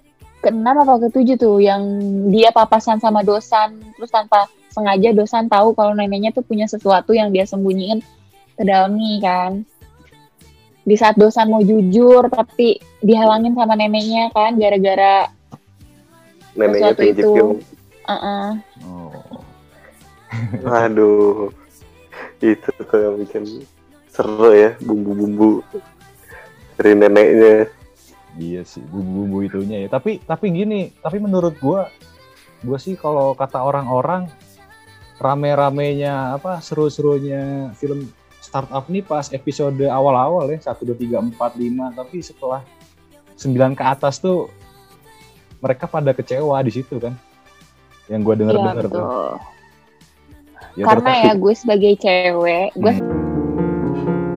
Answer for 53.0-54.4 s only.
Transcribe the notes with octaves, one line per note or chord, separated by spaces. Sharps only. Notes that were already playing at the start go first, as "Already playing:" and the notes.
Already playing: D3 F3 A#3
D#2
D3
F3
C#3
F3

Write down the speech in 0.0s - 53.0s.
Keenam apa ketujuh tuh yang dia papasan sama Dosan terus tanpa sengaja Dosan tahu kalau neneknya tuh punya sesuatu yang dia sembunyiin ke Dalmi kan. Di saat Dosan mau jujur tapi dihalangin sama neneknya kan gara-gara neneknya sesuatu tim itu. Jipyong uh-uh. oh. aduh itu tuh yang bikin seru ya bumbu-bumbu dari neneknya iya sih bumbu-bumbu itunya ya tapi tapi gini tapi menurut gua gua sih kalau kata orang-orang rame-ramenya apa seru-serunya film startup nih pas episode awal-awal ya satu dua tiga empat lima tapi setelah 9 ke atas tuh mereka pada kecewa di situ kan yang gua Iya denger-denger tuh betul. Ya, karena tertarik. ya gue sebagai cewek, gue Hmm.